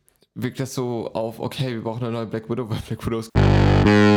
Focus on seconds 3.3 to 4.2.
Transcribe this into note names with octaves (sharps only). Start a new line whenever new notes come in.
G1
G#2